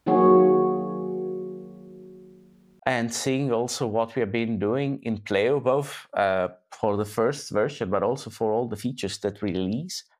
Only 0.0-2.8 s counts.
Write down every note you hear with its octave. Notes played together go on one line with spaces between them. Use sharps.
D#3 F#3 A#3 F#4 G#4 C#5